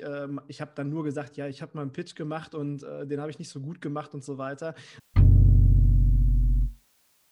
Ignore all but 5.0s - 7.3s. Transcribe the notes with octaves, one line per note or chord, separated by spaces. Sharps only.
F#1 B2